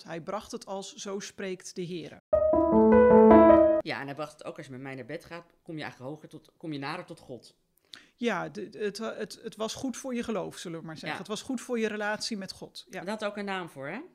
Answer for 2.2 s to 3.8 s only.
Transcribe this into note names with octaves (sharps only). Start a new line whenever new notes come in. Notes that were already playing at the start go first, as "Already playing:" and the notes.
D#5
E4
A3
B4
A3
E4
D#5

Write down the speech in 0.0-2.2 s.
Hij bracht het als zo spreekt de Heer.